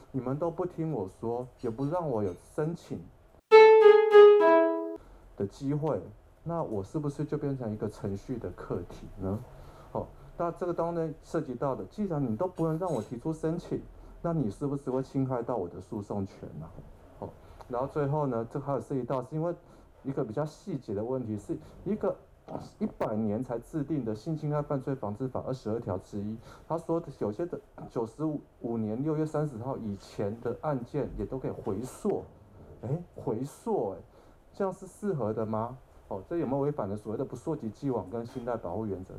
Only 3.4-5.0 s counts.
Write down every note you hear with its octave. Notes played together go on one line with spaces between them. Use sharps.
A4
G#4
G#4
E4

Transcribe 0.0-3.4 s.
你们都不听我说，也不让我有申请